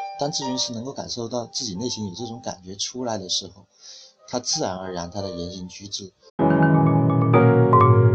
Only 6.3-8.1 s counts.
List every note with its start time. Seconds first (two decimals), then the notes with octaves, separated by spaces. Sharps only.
6.39 F#2 C#3 E3 F#3 G#3
6.50 D#3
6.63 D#3
6.74 A#2
6.86 A#2
6.98 B2
7.10 A#2
7.21 A#2
7.33 B2 F#3 A#3 C#4 F#4 A#4
7.73 G#2
7.81 A#2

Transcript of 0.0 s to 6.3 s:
当咨询师能够感受到自己内心有这种感觉出来的时候，他自然而然他的言行举止